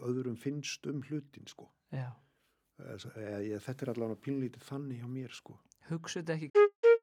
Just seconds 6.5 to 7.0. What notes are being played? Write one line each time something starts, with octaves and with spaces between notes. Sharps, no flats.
G#4
A#4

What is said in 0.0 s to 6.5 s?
öðrum finnst um hlutin sko. já Eða, ég, þetta er allavega pínlítið þannig hjá mér sko. Hugsa þetta ekki